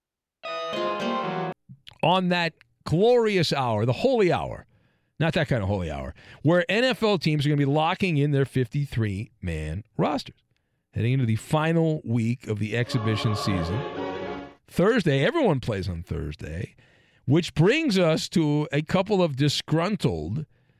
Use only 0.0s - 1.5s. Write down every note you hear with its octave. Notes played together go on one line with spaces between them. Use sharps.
B4 E5 D#6
G2 G#3 F4 C5 D#5
G3 A3 A#3 C5
E3 F#3 B3